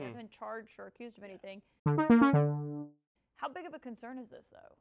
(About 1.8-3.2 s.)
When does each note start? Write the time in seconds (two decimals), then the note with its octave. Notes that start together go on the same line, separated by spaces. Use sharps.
1.86 D3
1.98 D#4
2.10 A#3
2.21 C#4
2.33 D3